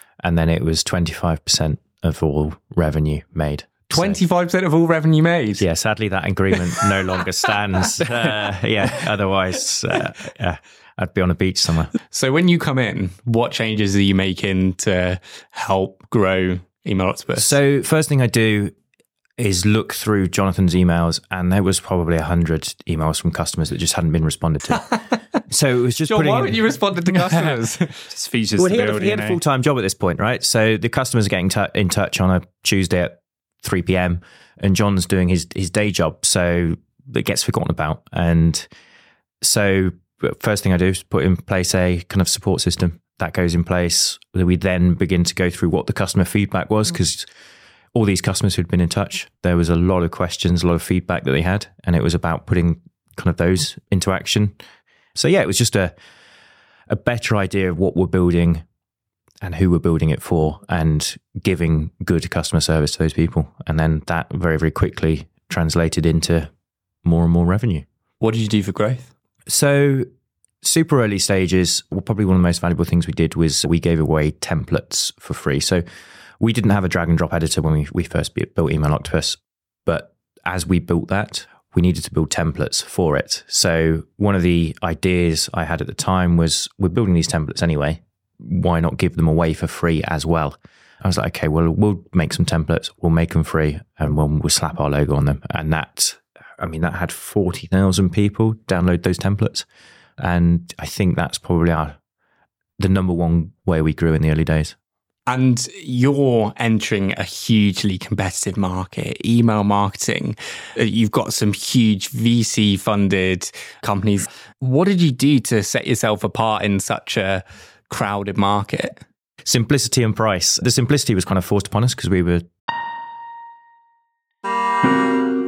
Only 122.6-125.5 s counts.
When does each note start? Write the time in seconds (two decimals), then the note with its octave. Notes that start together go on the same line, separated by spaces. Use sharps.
122.69 A#5
124.44 G3 A#3
124.84 C4 F#4 A#4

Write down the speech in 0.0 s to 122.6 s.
and then it was twenty five percent of all revenue made. Twenty five percent of all revenue made. Yeah, sadly that agreement no longer stands. Uh, yeah, otherwise, uh, yeah, I'd be on a beach somewhere. So when you come in, what changes are you making to help grow Email Octopus? So first thing I do is look through Jonathan's emails, and there was probably a hundred emails from customers that just hadn't been responded to. so it was just John, putting. Why would you responded to customers? just features. Well, he had, he had a eh? full time job at this point, right? So the customers are getting t- in touch on a Tuesday at three p.m. and John's doing his his day job, so it gets forgotten about. And so first thing I do is put in place a kind of support system that goes in place. We then begin to go through what the customer feedback was because. Mm-hmm all these customers who'd been in touch, there was a lot of questions, a lot of feedback that they had, and it was about putting kind of those into action. So yeah, it was just a a better idea of what we're building and who we're building it for, and giving good customer service to those people, and then that very very quickly translated into more and more revenue. What did you do for growth? So super early stages, well, probably one of the most valuable things we did was we gave away templates for free. So we didn't have a drag and drop editor when we, we first built Email Octopus, but as we built that, we needed to build templates for it. So one of the ideas I had at the time was we're building these templates anyway. Why not give them away for free as well? I was like, okay, well, we'll make some templates, we'll make them free, and we'll, we'll slap our logo on them. And that, I mean, that had 40,000 people download those templates. And I think that's probably our, the number one way we grew in the early days. And you're entering a hugely competitive market, email marketing. Uh, you've got some huge VC funded companies. What did you do to set yourself apart in such a crowded market? Simplicity and price. The simplicity was kind of forced upon us because we were